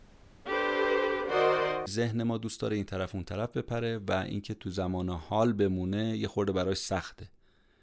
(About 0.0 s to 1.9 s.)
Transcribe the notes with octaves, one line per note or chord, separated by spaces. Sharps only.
D4 G4 A4 B4 C5
D#3 F#4 C5 D5 D#5 C6